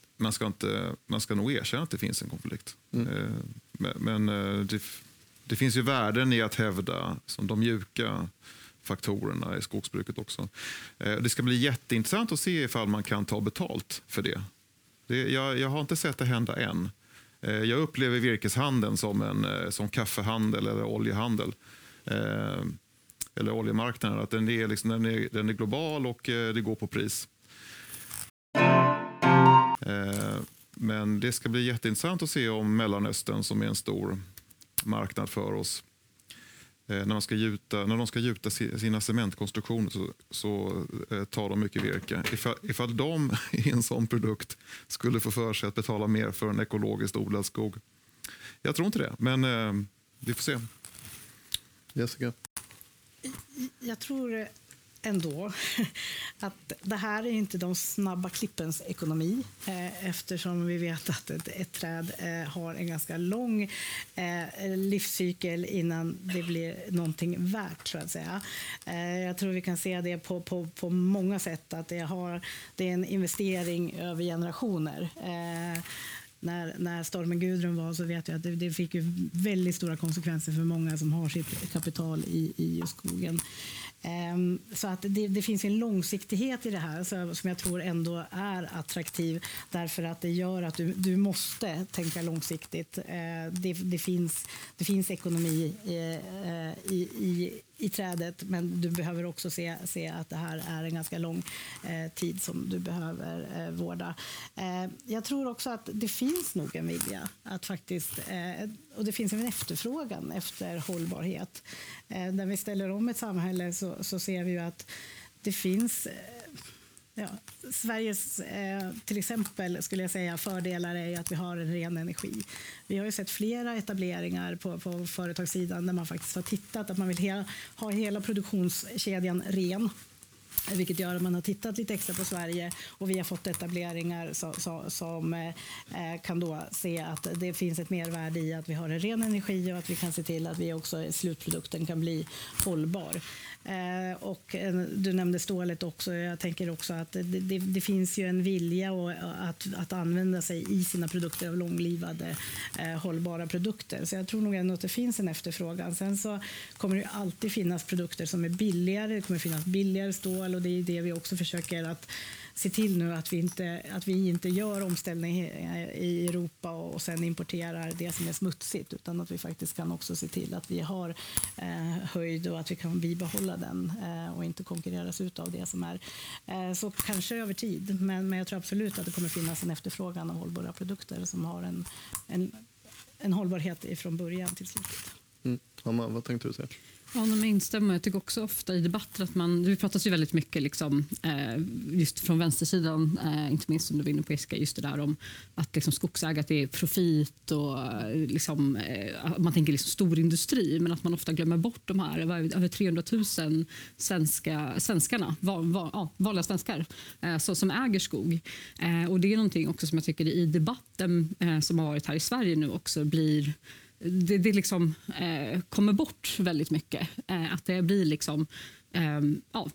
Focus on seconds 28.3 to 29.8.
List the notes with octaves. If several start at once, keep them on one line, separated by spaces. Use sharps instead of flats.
C3 F3 A3 D4
C3 F3
A#5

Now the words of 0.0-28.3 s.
man, ska inte, man ska nog erkänna att det finns en konflikt. Eh, men men eh, det, det finns ju värden i att hävda som de mjuka faktorerna i skogsbruket också. Eh, Det ska bli jätteintressant att se ifall man kan ta betalt för det. Det, jag, jag har inte sett det hända än. Jag upplever virkeshandeln som en som kaffehandel eller oljehandel. Eh, eller oljemarknaden. Att den, är liksom, den, är, den är global och det går på pris.